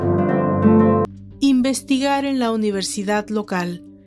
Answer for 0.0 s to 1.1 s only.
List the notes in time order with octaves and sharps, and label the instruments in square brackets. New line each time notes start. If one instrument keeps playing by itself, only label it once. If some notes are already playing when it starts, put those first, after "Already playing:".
Already playing: [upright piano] G1 D3 F3 [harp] C4
[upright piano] G2
[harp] D4
[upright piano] D3 [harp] C4
[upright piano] G1
[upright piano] F3 [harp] A3
[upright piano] G2 [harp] C4